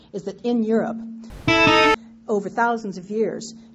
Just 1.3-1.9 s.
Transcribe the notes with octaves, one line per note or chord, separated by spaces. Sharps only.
E4 A4
D#4